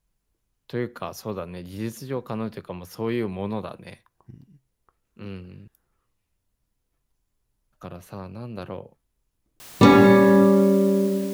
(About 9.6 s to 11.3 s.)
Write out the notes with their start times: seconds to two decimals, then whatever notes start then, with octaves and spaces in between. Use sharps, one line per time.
9.81 G3 C#4